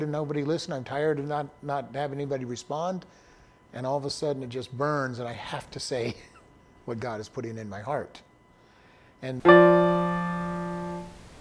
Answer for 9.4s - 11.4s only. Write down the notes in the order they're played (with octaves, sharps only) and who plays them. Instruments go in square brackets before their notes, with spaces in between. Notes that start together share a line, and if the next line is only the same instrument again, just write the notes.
[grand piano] F3 D5